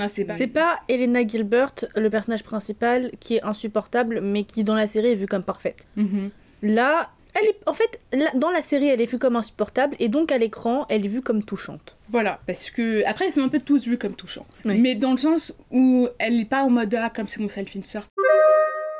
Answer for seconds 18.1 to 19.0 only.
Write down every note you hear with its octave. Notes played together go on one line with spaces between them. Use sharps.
G4
C5
D#5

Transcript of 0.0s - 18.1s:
Hein, c'est pas. C'est pas Elena Gilbert, le personnage principal, qui est insupportable, mais qui dans la série est vue comme parfaite. Mhm. Là, elle est, en fait, dans la série, elle est vue comme insupportable, et donc à l'écran, elle est vue comme touchante. Voilà, parce que après ils sont un peu tous vus comme touchants, Oui. mais dans le sens où elle n'est pas en mode ah comme c'est mon self-insert,